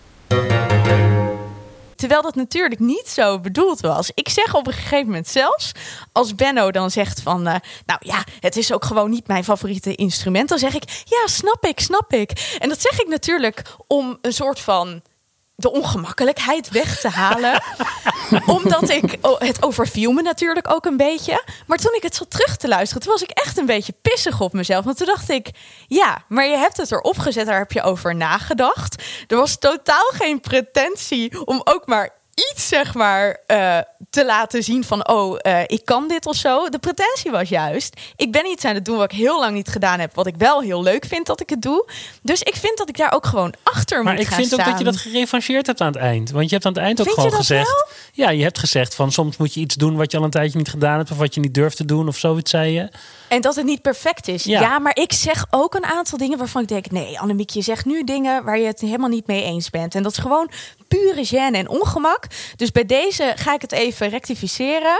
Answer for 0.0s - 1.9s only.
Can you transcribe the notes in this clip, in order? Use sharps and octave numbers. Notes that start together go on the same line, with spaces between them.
B2
A#2
G#2
A#2
G#2